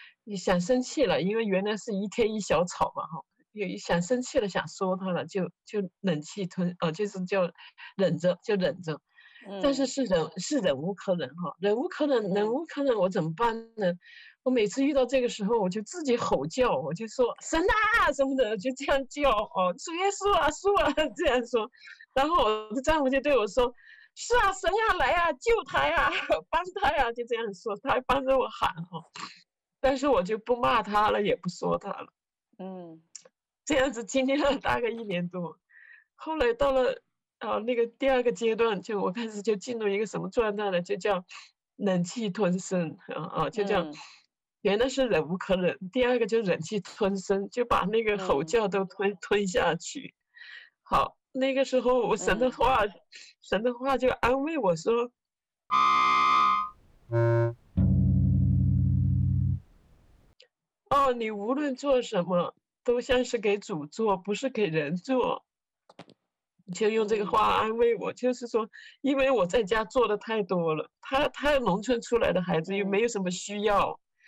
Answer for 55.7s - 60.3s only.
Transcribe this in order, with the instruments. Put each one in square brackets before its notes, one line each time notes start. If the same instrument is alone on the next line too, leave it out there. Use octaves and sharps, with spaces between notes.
[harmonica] C6 D6 D#6
[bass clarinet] A#2
[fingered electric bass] C2 F#2